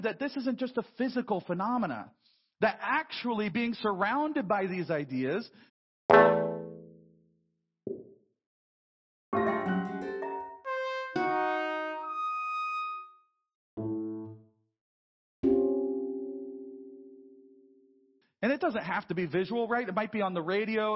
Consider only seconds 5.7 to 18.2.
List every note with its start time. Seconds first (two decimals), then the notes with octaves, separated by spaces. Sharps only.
6.10 E2 A3
9.33 A2 F4 G4 A#6
9.47 D3 G#3 E5 G5 C6
9.66 F#3 G3 C#4 F#5 F#6
9.87 G#3 F#4
10.01 G4 A4 C5
10.22 E5 A#5
10.66 C5
11.16 D#4 F#4
12.04 D#6
13.77 A2
15.43 C4 C#4 F4 G4